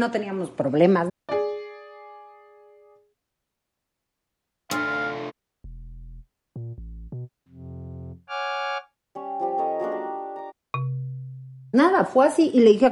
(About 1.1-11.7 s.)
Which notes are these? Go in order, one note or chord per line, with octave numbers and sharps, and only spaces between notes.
G#4 D5
D2 A3 F4 F5
E1
A#2
A1
B2
F2 C3
C#5 F#5 G#5 D6 F6
G3 C#4
F3 G3 G4
C#4 A4 A#4 D#5
F#3 G#3 A#3 D4
G4 A5
A#5 D6
C3